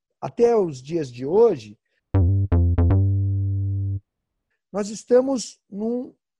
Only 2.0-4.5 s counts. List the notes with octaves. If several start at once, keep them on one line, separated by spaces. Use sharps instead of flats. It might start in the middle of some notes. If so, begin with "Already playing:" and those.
G2
F2
G2
F2
F2
G2